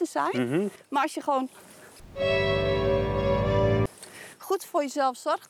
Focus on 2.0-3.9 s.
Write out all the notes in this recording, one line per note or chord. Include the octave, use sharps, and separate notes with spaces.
A1 G2 D3 G3 C#5 E5
C#5
C#5
D5